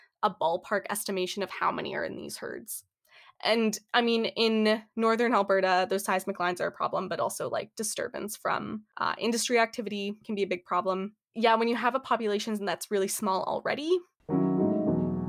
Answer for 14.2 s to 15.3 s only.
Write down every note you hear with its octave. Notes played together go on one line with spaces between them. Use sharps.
D#3 F#3 C#4 E4
A2 G#3 D#4 F#4
E2 B2 F#3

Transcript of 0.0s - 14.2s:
a ballpark estimation of how many are in these herds. And I mean, in northern Alberta, those seismic lines are a problem, but also like disturbance from uh, industry activity can be a big problem. Yeah, when you have a population that's really small already,